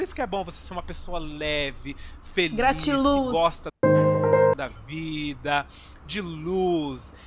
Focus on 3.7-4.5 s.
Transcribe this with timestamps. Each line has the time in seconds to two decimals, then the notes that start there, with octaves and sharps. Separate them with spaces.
3.83 G#2 D#3 C5
4.15 C5
4.23 A#4
4.33 C5